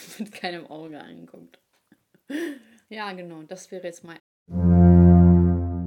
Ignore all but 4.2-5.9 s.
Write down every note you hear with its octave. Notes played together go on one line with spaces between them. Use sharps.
F2 F3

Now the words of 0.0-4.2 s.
mit keinem Auge angeguckt. Ja, genau, das wäre jetzt mal.